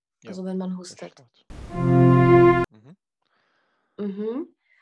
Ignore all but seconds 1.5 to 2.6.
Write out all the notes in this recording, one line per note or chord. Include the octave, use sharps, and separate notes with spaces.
C3 F3 F4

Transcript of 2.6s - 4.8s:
Mhm. Mhm.